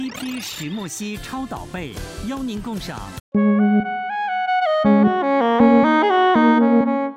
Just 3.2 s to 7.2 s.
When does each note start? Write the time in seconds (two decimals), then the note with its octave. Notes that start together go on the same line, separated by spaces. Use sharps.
3.35 G#3 C#5
3.59 F#5
3.84 F#5
4.10 G#5
4.28 F#5
4.47 F#5
4.61 F#5
4.66 D#5
4.84 G#3 C#4
5.03 F#4
5.23 C#4
5.41 A#3
5.60 A#3 C#4
5.85 D#4
6.03 G#4
6.10 F#4
6.35 A#3 D#4
6.60 C#4
6.85 C#4